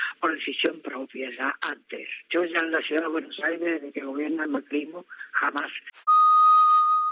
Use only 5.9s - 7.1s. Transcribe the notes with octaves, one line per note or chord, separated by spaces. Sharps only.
D#6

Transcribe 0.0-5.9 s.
por decisión propia, ya antes. Yo ya en la ciudad de Buenos Aires, desde que gobierna el macrismo, jamás,